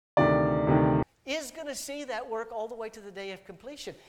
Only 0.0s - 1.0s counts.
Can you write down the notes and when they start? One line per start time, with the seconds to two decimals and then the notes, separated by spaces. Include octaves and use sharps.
0.17 D2 C3 D#3 D5
0.67 D2 C3 D#3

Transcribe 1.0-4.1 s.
is going to see that work all the way to the day of completion.